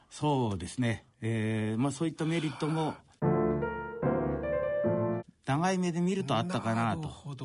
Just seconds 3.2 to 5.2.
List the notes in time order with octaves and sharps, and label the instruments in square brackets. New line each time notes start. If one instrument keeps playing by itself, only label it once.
[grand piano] D2 D3 F3 A3 A4
A#4
D2 C3 E3 A#3 C5
D5
C5
D5
A#2 F3 A3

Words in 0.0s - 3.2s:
そうですね。えー、まあそういったメリットも